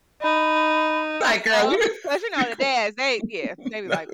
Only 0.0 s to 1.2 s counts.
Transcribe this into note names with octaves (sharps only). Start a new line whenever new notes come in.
D#4 B5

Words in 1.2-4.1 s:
like, girl, because you know the dads, they yeah, they be like,